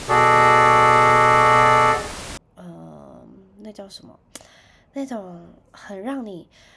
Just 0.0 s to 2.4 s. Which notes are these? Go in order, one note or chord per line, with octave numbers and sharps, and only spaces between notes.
B2 F#4 G#4 A4 D5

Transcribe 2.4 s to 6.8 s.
呃那叫什么？那种很让你。